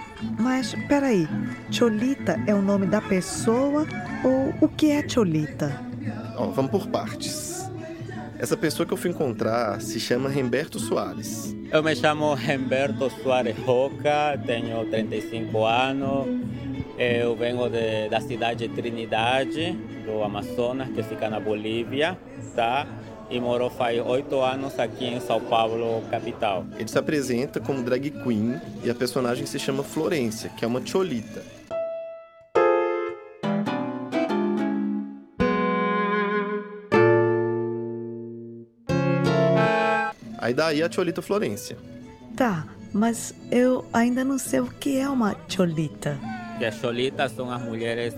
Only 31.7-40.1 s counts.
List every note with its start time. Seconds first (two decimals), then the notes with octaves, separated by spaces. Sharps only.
31.71 E5
32.55 F4 G#4 A4 C5
33.43 E3 G3 G#3 D5 F5 B5
33.66 B2 C4 D4 D5 G#5 B5
34.12 B3 C4 D#4 E4 B4
34.29 G#3 D4 F4 G4
34.57 G#3 C#4 E4
35.40 F#3 G#3 B3
36.92 A#2 A4 D5
38.89 C#3 F3 C#4 C5
39.24 E4 F4 A4 A#4 C#5
39.56 A3 G#5 E6 G6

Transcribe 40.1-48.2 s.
Aí daí a Cholita Florência. Tá, mas eu ainda não sei o que é uma Cholita. Que as cholitas são as mulheres